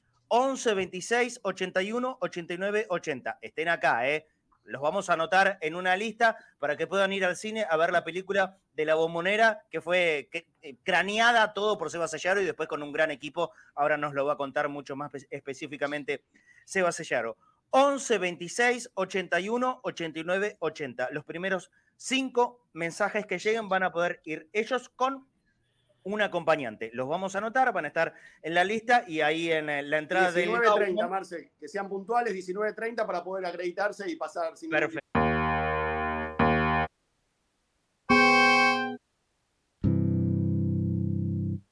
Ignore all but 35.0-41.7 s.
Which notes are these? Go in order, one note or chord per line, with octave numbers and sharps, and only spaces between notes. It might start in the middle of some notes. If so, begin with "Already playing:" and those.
D#2
D#2
B3 G#4 C5 G5 C#6
G2 C3 E3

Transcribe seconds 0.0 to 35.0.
11 26 81 89 80. Estén acá, ¿eh? Los vamos a anotar en una lista para que puedan ir al cine a ver la película de La Bombonera, que fue eh, craneada todo por Seba Sellaro y después con un gran equipo. Ahora nos lo va a contar mucho más específicamente Seba Sellaro. 11 26 81 89 80. Los primeros cinco mensajes que lleguen van a poder ir ellos con un acompañante. Los vamos a anotar, van a estar en la lista y ahí en la entrada 19, del 19.30, Marcel, que sean puntuales, 19.30 para poder acreditarse y pasar sin Perfecto.